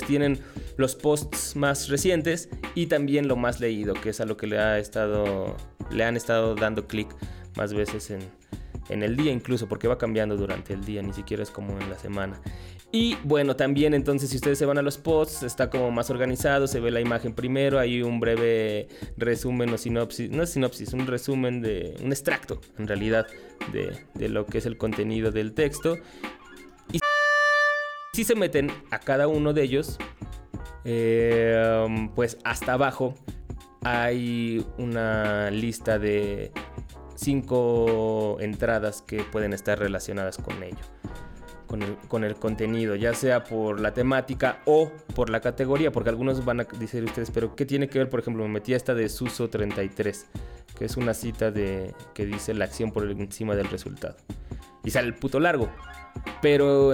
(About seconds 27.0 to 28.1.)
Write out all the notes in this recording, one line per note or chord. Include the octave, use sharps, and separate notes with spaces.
D5